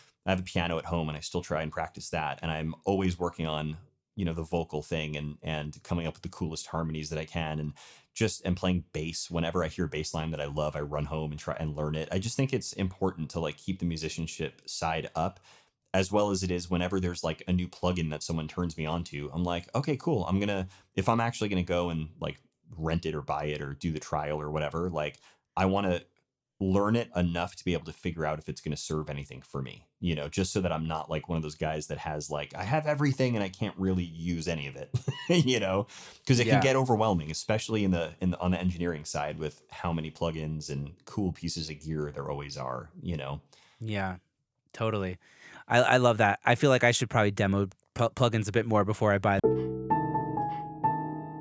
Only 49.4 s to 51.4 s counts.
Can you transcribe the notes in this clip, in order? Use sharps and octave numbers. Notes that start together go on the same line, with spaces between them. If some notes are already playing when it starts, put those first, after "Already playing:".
C2 A4
D#3 A5
A5
D#3 G#5
D#3 A5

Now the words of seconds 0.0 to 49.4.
I have a piano at home, and I still try and practice that. And I'm always working on you know the vocal thing and and coming up with the coolest harmonies that I can, and just and playing bass. Whenever I hear bass line that I love, I run home and try and learn it. I just think it's important to like keep the musicianship side up as well as it is whenever there's like a new plugin that someone turns me on to, I'm like, okay, cool. I'm gonna if I'm actually gonna go and like rent it or buy it or do the trial or whatever, like I want to learn it enough to be able to figure out if it's going to serve anything for me, you know, just so that I'm not like one of those guys that has like I have everything and I can't really use any of it, you know, because it Yeah. can get overwhelming, especially in the in the on the engineering side with how many plugins and cool pieces of gear there always are, you know. Yeah, totally. I, I love that. I feel like I should probably demo pl- plugins a bit more before I buy